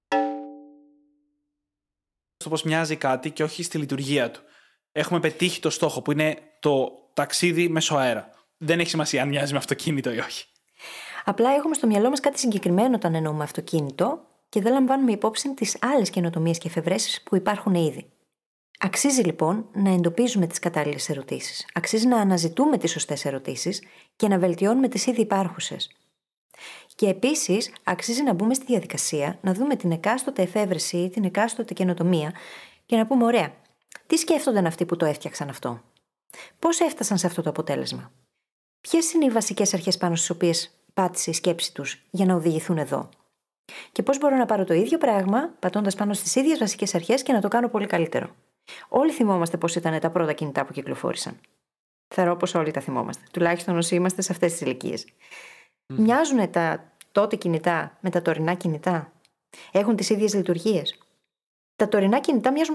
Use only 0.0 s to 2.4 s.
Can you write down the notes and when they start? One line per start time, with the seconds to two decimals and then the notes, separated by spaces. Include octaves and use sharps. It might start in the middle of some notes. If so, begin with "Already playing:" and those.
0.12 D4 A4 C#5 G5